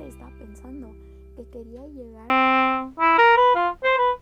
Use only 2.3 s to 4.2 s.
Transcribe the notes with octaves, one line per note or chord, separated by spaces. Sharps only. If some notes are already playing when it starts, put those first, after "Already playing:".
Already playing: C4
E4
A#4
B4
F4
C5
B4